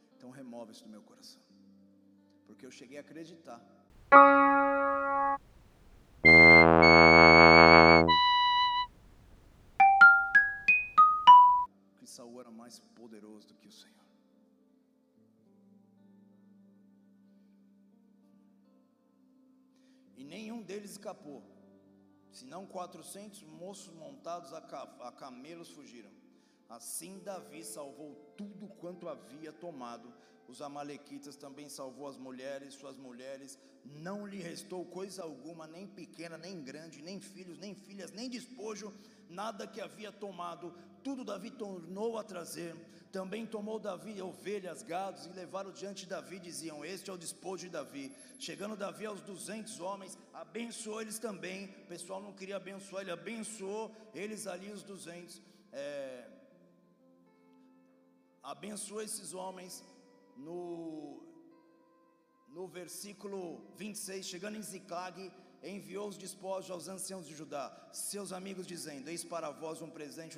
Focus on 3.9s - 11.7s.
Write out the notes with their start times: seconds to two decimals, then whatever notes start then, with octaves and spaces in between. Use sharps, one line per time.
4.12 C#4 D#6
6.25 E2 C7
6.82 C#7
8.08 B5
9.80 G5
10.01 F6
10.35 G#6
10.68 D#7
10.98 D#6
11.27 B5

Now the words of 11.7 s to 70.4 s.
que Saul era mais poderoso do que o Senhor. E nenhum deles escapou, senão quatrocentos moços montados a, camelos fugiram. Assim Davi salvou tudo quanto havia tomado. Os amalequitas também salvou as mulheres, suas mulheres. Não lhe restou coisa alguma, nem pequena, nem grande, nem filhos, nem filhas, nem despojo, nada que havia tomado. Tudo Davi tornou a trazer. Também tomou Davi ovelhas, gados e levaram diante de Davi. Diziam: Este é o despojo de Davi. Chegando Davi aos duzentos homens, abençoou eles também. O pessoal não queria abençoar, ele abençoou eles ali, os duzentos. É, abençoou esses homens no, no versículo 26, chegando em Ziclag, enviou os despojos aos anciãos de Judá, seus amigos, dizendo: Eis para vós um presente,